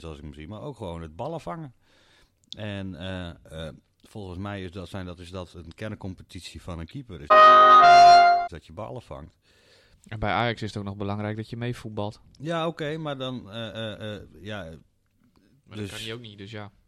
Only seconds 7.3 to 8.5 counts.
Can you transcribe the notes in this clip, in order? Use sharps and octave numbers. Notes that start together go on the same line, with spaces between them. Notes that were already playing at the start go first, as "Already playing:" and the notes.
Already playing: G#3 C4 F#4 D#5
F5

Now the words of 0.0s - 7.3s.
als ik hem zie. Maar ook gewoon het ballen vangen. En eh, eh, volgens mij is dat, zijn, dat, is dat een kerncompetitie van een keeper, is